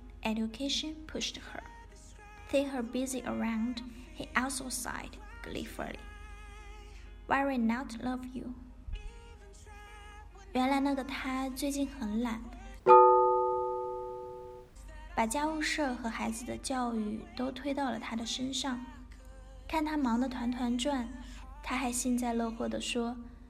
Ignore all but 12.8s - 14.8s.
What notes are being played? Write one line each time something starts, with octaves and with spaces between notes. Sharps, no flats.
F#4 B4 A5 D#6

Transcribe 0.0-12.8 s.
education pushed her. They her busy around, he also sighed gleefully. Why not love you? 原来那个他最近很懒。